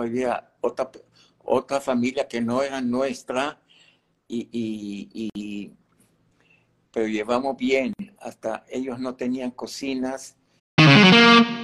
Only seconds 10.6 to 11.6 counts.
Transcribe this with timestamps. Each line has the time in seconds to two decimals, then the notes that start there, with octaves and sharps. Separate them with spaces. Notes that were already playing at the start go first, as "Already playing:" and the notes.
10.79 D#3
10.87 C#3
10.96 G#3
11.04 F#3
11.12 A#3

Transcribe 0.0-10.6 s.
había otra, otra familia que no era nuestra, y, y- y- pero llevamos bien, hasta ellos no tenían cocinas,